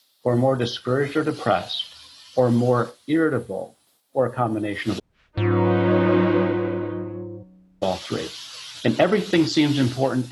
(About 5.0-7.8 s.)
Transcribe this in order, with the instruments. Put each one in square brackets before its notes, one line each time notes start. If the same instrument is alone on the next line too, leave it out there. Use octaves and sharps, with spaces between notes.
[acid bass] G#2 [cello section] F#3 [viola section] C#4 D#4 B4 [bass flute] F4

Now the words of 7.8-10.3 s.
all three. And everything seems important